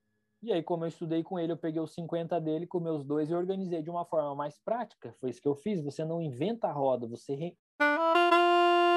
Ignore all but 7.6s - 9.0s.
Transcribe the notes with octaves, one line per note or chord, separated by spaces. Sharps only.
D4
E4
F4
F4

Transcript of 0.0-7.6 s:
E aí, como eu estudei com ele, eu peguei os 50 dele com meus dois e organizei de uma forma mais prática. Foi isso que eu fiz. Você não inventa a roda, você, re...